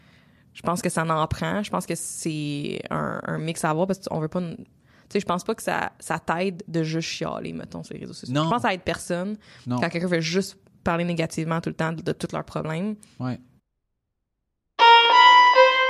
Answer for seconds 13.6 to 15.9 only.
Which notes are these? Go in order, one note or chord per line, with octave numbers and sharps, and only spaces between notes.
A#4
B5
C5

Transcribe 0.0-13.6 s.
je pense que ça en prend je pense que c'est un, un mix à avoir parce qu'on veut pas tu sais, je pense pas que ça, ça t'aide de juste chialer, mettons, sur les réseaux sociaux. Non. Je pense que ça aide personne. Non. Quand quelqu'un veut juste parler négativement tout le temps de, de tous leurs problèmes, Ouais.